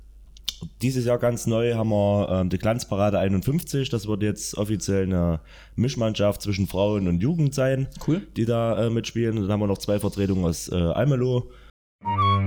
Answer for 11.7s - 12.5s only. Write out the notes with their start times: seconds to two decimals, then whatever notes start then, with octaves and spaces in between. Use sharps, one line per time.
12.05 G2 A#5
12.17 D6
12.22 C#6